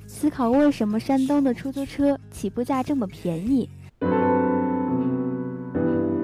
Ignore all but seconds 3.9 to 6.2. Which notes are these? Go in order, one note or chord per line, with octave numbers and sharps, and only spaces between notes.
G2 F#3 C4 B4
A4
B4
C3 F#3 B3
G2 E3 G3 B3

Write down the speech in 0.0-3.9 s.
思考为什么山东的出租车起步价这么便宜？